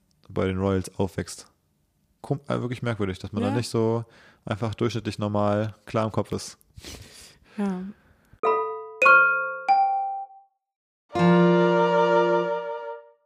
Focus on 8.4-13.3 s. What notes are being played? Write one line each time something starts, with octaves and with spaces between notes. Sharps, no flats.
A4 F5 B5
C5 C#6 F6 D#7
G5
F3 F4 A#4 D5